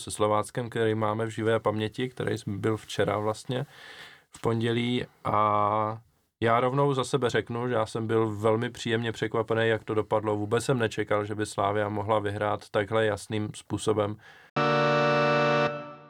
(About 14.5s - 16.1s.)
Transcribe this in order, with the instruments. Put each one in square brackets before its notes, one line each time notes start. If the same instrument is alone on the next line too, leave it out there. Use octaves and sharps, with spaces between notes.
[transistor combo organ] D3 A#3 F#4 D5 E6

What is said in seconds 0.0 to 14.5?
se Slováckem, který máme v živé paměti, který byl včera vlastně v pondělí. A já rovnou za sebe řeknu, že já jsem byl velmi příjemně překvapený, jak to dopadlo. Vůbec jsem nečekal, že by Slávia mohla vyhrát takhle jasným způsobem.